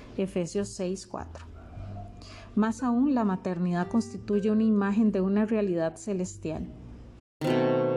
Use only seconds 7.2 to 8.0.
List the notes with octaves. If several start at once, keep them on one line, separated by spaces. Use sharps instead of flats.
B2 D#3 A3 C4